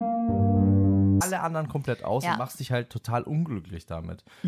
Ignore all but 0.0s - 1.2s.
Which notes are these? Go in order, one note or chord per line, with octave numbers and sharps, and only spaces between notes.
A#3
G2
G2
G2